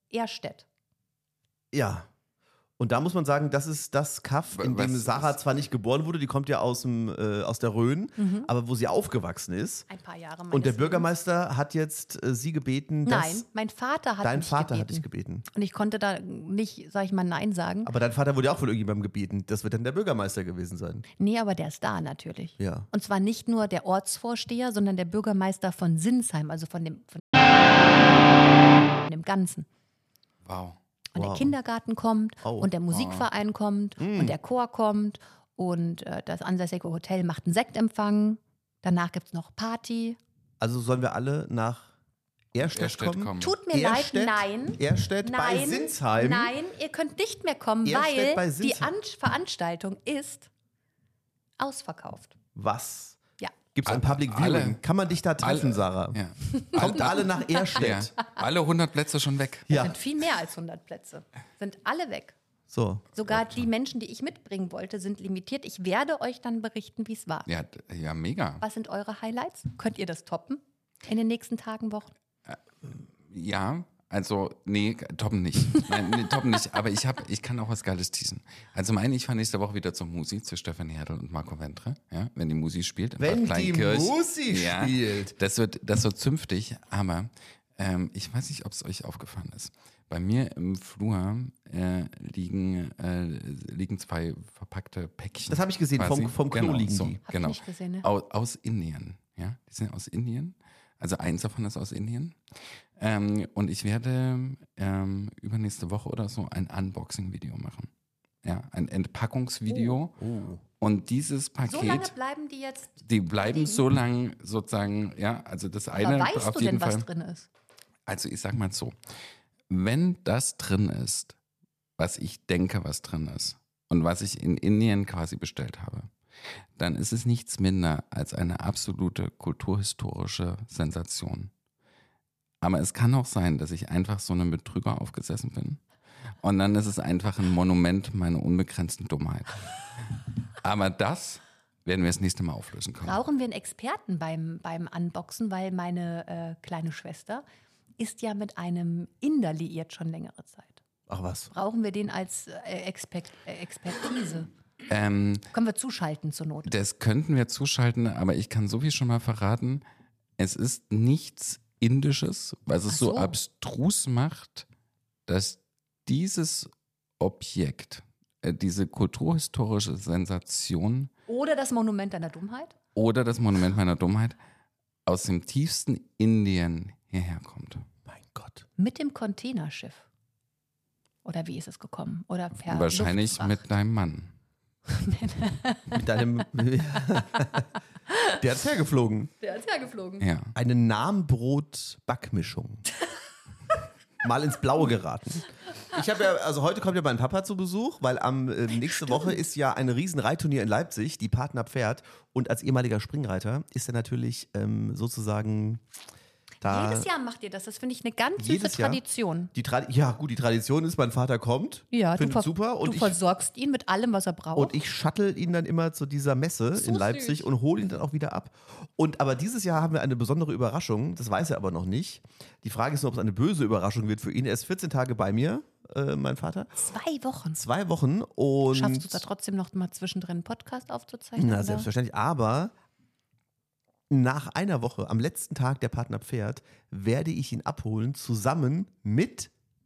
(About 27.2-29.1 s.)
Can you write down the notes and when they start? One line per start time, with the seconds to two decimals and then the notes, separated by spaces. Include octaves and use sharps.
27.34 D3 C4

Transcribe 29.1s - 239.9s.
dem Ganzen. Wow. Und Wow. der Kindergarten kommt Oh. und der Musikverein kommt und der Chor kommt und äh, das ansässige Hotel macht einen Sektempfang. Danach gibt's noch Party. Also sollen wir alle nach Erstedt, Erstedt kommen? kommen. Tut mir leid, Erstedt? nein. Erstedt bei nein, Sinsheim? Nein, ihr könnt nicht mehr kommen, Erstedt bei weil die. An Veranstaltung ist ausverkauft. Was? Ja. Gibt es ein Alle- Public Viewing? alle- Kann man dich da treffen, Alle- Sarah? Ja. Kommt alle nach ja. Erstedt. Alle 100 Plätze schon weg. Ja. Sind viel mehr als 100 Plätze. Sind alle weg. So. Sogar die Menschen, die ich mitbringen wollte, sind limitiert. Ich werde euch dann berichten, wie es war. Ja, ja, mega. Was sind eure Highlights? Könnt ihr das toppen in den nächsten Tagen, Wochen? Ja, also, nee, toppen nicht. Nein, nee, toppen nicht. Aber ich hab, ich kann auch was Geiles teasen. Also meine, ich fahre nächste Woche wieder zur Musi, zu Stefan Herdl und Marco Ventre, ja, wenn die Musi spielt. in Wenn Bad die. Musi spielt. Das wird, das wird zünftig, aber ähm, ich weiß nicht, ob es euch aufgefallen ist. Bei mir im Flur äh, liegen, äh, liegen zwei verpackte Päckchen. Das habe ich gesehen, quasi. vom- vom Klo genau, liegen so, die. Hab ich Genau. nicht gesehen, ne? Aus, aus Indien, ja. Die sind aus Indien. Also eins davon ist aus Indien. Ähm, und ich werde ähm, übernächste Woche oder so ein Unboxing-Video machen. Ja, ein Entpackungsvideo. Und dieses Paket, So lange bleiben die jetzt. die bleiben so lang sozusagen, ja, also das eine Aber weißt auf du jeden denn, was Fall. drin ist? Also ich sag mal so, wenn das drin ist, was ich denke, was drin ist und was ich in Indien quasi bestellt habe, dann ist es nichts minder als eine absolute kulturhistorische Sensation. Aber es kann auch sein, dass ich einfach so einem Betrüger aufgesessen bin. Und dann ist es einfach ein Monument meiner unbegrenzten Dummheit. Aber das werden wir das nächste Mal auflösen können. Brauchen wir einen Experten beim, beim Unboxen, weil meine äh, kleine Schwester ist ja mit einem Inder liiert schon längere Zeit. Ach was. Brauchen wir den als äh, Expert, äh, Expertise? Ähm, Können wir zuschalten zur Not? Das könnten wir zuschalten, aber ich kann so viel schon mal verraten. Es ist nichts Indisches, was es so so. abstrus macht, dass dieses Objekt, äh, diese kulturhistorische Sensation Oder das Monument deiner Dummheit? oder das Monument meiner Dummheit aus dem tiefsten Indien hierher kommt. Mein Gott. Mit dem Containerschiff. Oder wie ist es gekommen? Oder per Wahrscheinlich Luftfracht? mit deinem Mann. Mit deinem. Der hat's hergeflogen. Der ist hergeflogen. Ja. Eine Namenbrot-Backmischung. Mal ins Blaue geraten. Ich habe ja, also heute kommt ja mein Papa zu Besuch, weil am äh, nächste Woche ist ja ein riesen Reitturnier in Leipzig, die Partner Pferd. Und als ehemaliger Springreiter ist er natürlich ähm, sozusagen da. Jedes Jahr macht ihr das. Das finde ich eine ganz süße? Tradition. Die Tradi ja, gut, die Tradition ist, mein Vater kommt, Ja, du, ver super und du ich, versorgst ihn mit allem, was er braucht. und ich shuttle ihn dann immer zu dieser Messe So in Leipzig süß. und hole ihn dann auch wieder ab. Und aber dieses Jahr haben wir eine besondere Überraschung, das weiß er aber noch nicht. Die Frage ist nur, ob es eine böse Überraschung wird für ihn. Er ist 14 Tage bei mir, äh, mein Vater. Zwei Wochen. Zwei Wochen und Schaffst du es da trotzdem noch mal zwischendrin einen Podcast aufzuzeichnen? na, oder? selbstverständlich, aber nach einer Woche, am letzten Tag der Partner Pferd, werde ich ihn abholen, zusammen mit